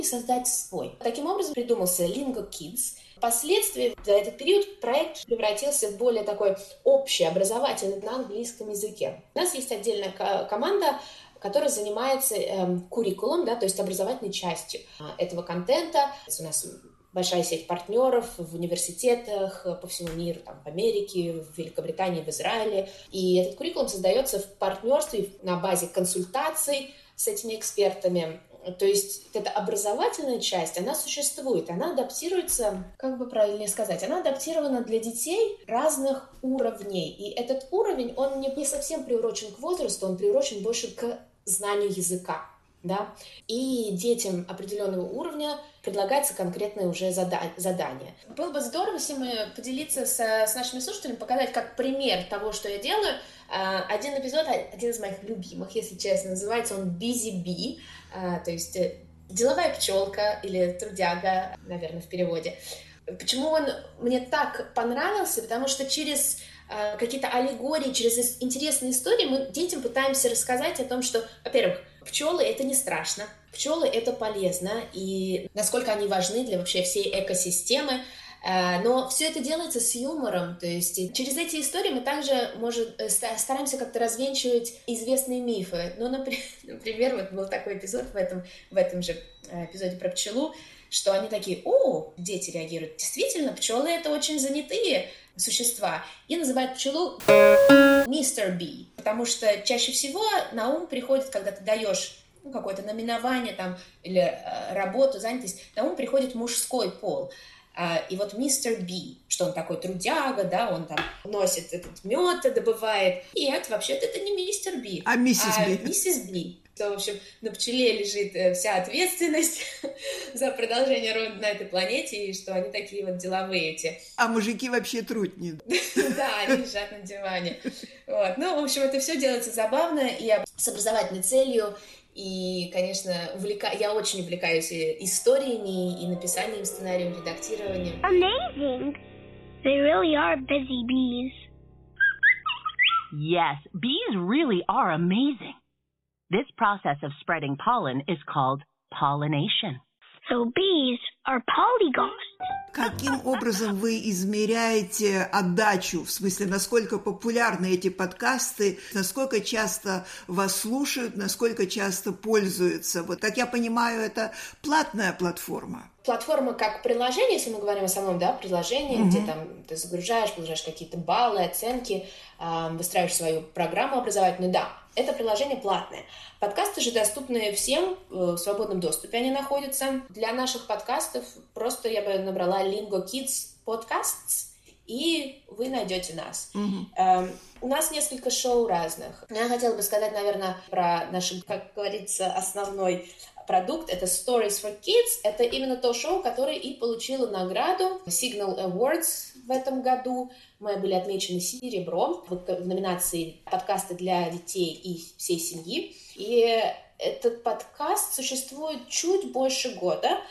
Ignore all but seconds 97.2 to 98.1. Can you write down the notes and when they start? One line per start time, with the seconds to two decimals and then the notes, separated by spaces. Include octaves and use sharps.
97.28 G#3 C#5
97.69 C#4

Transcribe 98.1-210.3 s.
мистер Би, потому что чаще всего на ум приходит, когда ты даешь ну, какое-то наименование там, или э, работу, занятость, на ум приходит мужской пол. А, и вот мистер Би, что он такой трудяга, да, он там носит этот мед, добывает. Нет, вообще-то это не мистер Би, а миссис а Би. миссис Би что, в общем, на пчеле лежит э, вся ответственность за продолжение рода на этой планете, и что они такие вот деловые эти. А мужики вообще трутни. Да, они лежат на диване. Вот. Ну, в общем, это все делается забавно и с образовательной целью, и, конечно, увлека... я очень увлекаюсь историями и написанием сценарием, редактированием. Amazing! They really are busy bees. Yes, bees really are amazing. This process of spreading pollen is called pollination. So bees are polygons. Каким образом вы измеряете отдачу, в смысле, насколько популярны эти подкасты, насколько часто вас слушают, насколько часто пользуются? Вот, как я понимаю, это платная платформа. Платформа как приложение, если мы говорим о самом да, приложении, mm-hmm. где там ты загружаешь, получаешь какие-то баллы, оценки, э, выстраиваешь свою программу образовательную, да, это приложение платное. Подкасты же доступны всем, э, в свободном доступе они находятся. Для наших подкастов просто я бы набрала Lingo Kids Podcasts, и вы найдете нас. Mm-hmm. Эм, у нас несколько шоу разных. Я хотела бы сказать, наверное, про наш, как говорится, основной продукт, это Stories for Kids. Это именно то шоу, которое и получило награду Signal Awards в этом году. Мы были отмечены серебром в номинации подкасты для детей и всей семьи. И этот подкаст существует чуть больше года.